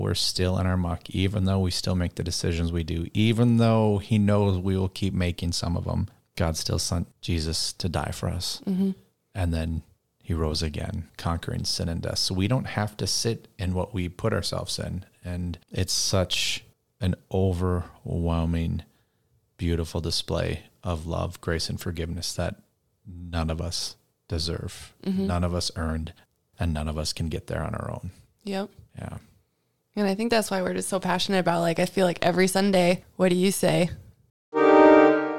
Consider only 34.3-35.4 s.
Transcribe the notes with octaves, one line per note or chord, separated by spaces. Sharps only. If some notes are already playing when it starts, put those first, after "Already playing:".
D3 D#4 G4 A#4